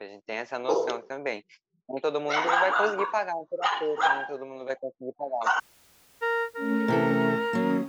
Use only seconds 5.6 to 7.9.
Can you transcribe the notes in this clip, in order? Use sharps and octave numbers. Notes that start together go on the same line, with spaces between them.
A#4
A3 C#4 A#4
C3 E3 A4
D#3 F#3 A#3 C#4 D#6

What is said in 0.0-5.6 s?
A gente tem essa noção também. Nem todo mundo vai conseguir pagar um terapeuta, nem todo mundo vai conseguir pagar um